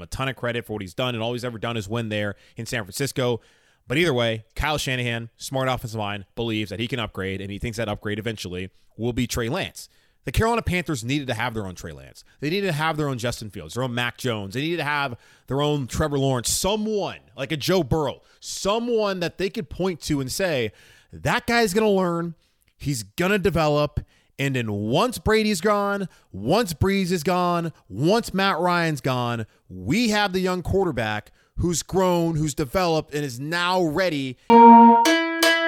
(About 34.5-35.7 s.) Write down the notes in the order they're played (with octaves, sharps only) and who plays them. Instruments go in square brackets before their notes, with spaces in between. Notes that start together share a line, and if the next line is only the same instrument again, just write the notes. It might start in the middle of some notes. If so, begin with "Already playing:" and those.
Already playing: [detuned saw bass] A#3 [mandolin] A#4
[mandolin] E4
E4